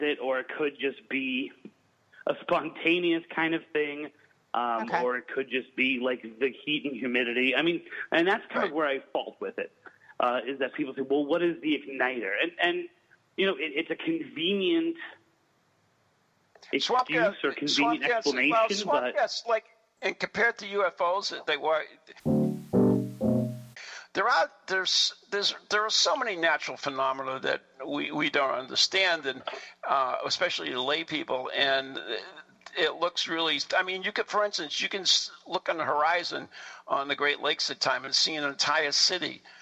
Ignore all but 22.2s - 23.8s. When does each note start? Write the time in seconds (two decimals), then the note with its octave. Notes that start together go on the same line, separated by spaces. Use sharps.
22.26 D3 F#3 A3 C4
22.73 B2 G3 B3 D4 A4
23.21 B2 A3 C4